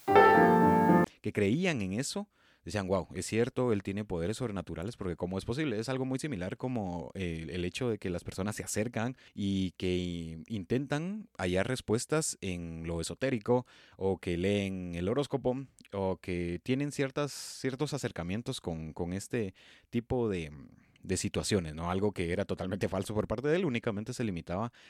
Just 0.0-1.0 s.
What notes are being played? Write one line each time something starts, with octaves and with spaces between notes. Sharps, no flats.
G2 G4
A4
G4
F3 A#3
G2
F3